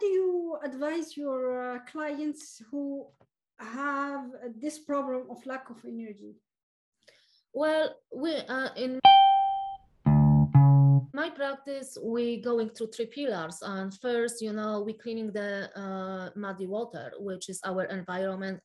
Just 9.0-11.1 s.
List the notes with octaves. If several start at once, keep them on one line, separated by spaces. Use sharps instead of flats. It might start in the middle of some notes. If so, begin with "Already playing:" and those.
G5
D2
C#3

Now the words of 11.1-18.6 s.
my practice we going through three pillars. And first, you know, we cleaning the uh, muddy water, which is our environment,